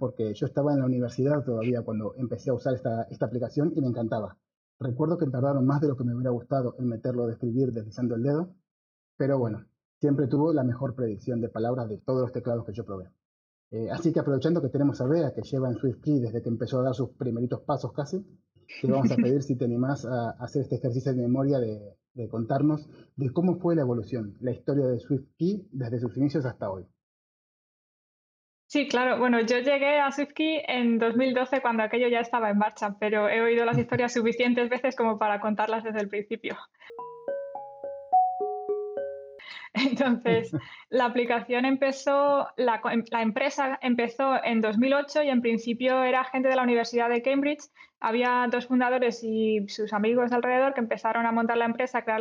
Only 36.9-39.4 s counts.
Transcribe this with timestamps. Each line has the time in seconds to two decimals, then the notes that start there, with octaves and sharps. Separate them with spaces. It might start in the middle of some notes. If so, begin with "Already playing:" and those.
Already playing: A#4
36.99 B5
37.28 C#5
37.55 G#5
37.84 C#5
38.13 F#5
38.41 G#4
38.69 G#4
38.97 C#5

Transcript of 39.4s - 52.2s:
Entonces, la aplicación empezó, la, la, empresa empezó en 2008 y en principio era gente de la Universidad de Cambridge. Había dos fundadores y sus amigos alrededor que empezaron a montar la empresa, a crear